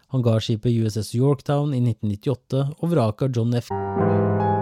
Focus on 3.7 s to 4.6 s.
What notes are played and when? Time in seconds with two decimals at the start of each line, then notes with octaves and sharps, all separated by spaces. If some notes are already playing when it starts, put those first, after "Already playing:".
Already playing: G2 G3 G5 A#5
3.96 G#2 E3 G3
4.40 G#5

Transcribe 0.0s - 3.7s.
hangarskipet USS Yorktown i 1998 og vraket av John F.